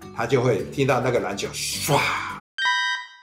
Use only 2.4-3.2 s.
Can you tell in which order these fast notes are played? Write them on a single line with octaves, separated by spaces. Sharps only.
G6 A#6 B5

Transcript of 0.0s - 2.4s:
他就会听到那个篮球唰，